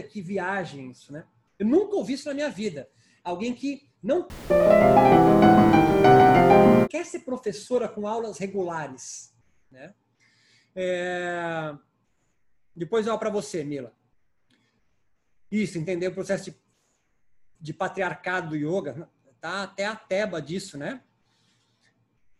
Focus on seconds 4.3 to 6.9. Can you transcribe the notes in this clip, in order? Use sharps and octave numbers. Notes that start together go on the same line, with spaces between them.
F3 D5
D#5
G#3 E5
C3 F5
C3 G#5
G5
E3 F#5
G#3
A2 F#5
A2
D#3 G5
G3
C3 F#5
C3 F#5
F3 F5
G#3 G5
A#2